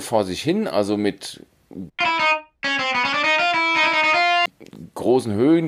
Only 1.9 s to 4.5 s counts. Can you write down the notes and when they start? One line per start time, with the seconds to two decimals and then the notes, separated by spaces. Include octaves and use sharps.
2.00 F4
2.05 E4
2.19 D#4
2.64 C#4
2.79 C4
2.95 B3
3.05 C#4
3.14 D4
3.24 D#4
3.39 F4
3.54 E4
3.76 D#4
3.84 E4
3.93 D#4
4.04 D#4
4.14 F4